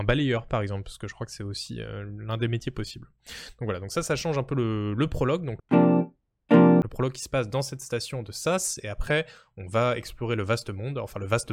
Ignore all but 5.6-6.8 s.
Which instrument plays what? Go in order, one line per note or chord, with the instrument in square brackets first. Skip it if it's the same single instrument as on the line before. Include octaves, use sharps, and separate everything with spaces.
[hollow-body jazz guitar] C3 F3 A#3 D4
C3 F3 A#3 D4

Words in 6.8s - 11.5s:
le prologue qui se passe dans cette station de Sas, et après on va explorer le vaste monde, enfin le vaste